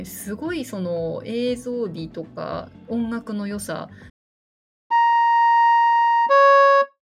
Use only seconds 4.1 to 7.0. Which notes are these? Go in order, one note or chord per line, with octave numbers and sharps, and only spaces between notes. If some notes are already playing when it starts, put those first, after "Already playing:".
A#5
C#5